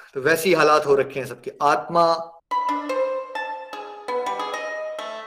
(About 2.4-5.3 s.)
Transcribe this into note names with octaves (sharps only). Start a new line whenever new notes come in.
B5
D4
C5
A5
G#4
B3
G3
G#4
D#5
A3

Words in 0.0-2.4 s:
तो वैसी हालात हो रखे हैं सबके। आत्मा